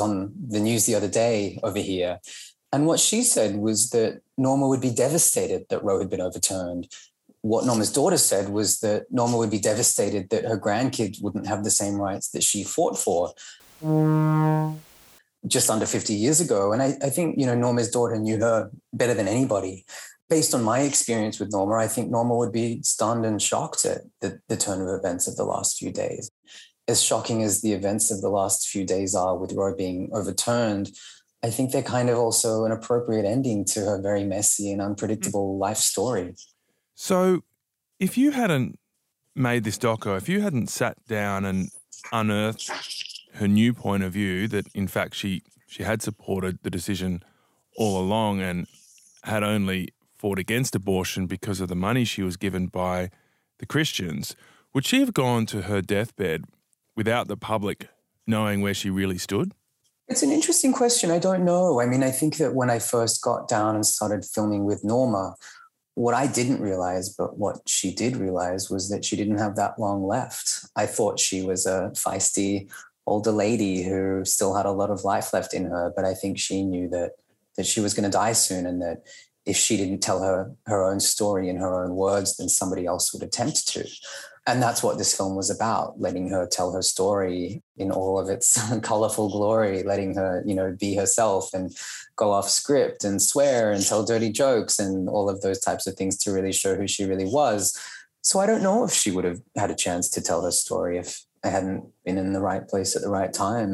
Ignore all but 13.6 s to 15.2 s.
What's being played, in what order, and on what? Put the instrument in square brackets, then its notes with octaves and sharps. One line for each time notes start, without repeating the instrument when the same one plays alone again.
[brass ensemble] D#3